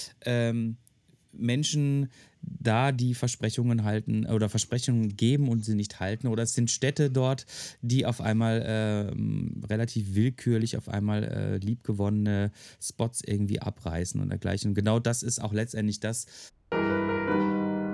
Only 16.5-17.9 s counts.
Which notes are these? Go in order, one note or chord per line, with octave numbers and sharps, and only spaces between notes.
G2 E3 G#3 A#4
B4
A#4
G#2 D#3 G3 B4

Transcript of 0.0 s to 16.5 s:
ähm, Menschen da, die Versprechungen halten oder Versprechungen geben und sie nicht halten. Oder es sind Städte dort, die auf einmal äh, relativ willkürlich auf einmal äh, liebgewonnene Spots irgendwie abreißen und dergleichen. Und genau das ist auch letztendlich das,